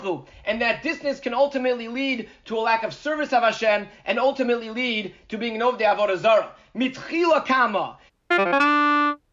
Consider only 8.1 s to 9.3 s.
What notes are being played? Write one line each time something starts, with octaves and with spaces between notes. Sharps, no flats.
F4
G3
F3
C#4
D4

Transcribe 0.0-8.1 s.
Hu, and that distance can ultimately lead to a lack of service of Hashem, and ultimately lead to being an Ovdi Avodah. Mitchila kama.